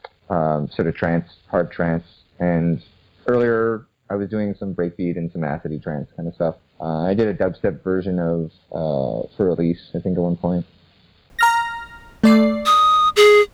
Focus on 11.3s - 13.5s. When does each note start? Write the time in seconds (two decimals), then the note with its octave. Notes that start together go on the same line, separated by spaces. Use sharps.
11.39 A#5 F6 A#6
12.24 A3 D5 C7
12.66 D#6
13.16 G#4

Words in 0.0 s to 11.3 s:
um, sort of trance, hard trance, and earlier I was doing some breakbeat and some acid trance kind of stuff. Uh, I did a dubstep version of uh, for release, I think, at one point.